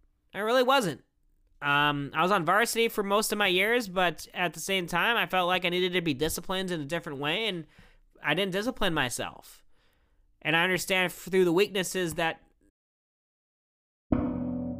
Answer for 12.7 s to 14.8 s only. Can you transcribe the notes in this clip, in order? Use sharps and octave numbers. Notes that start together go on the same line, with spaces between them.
F1 B3 C#4 D4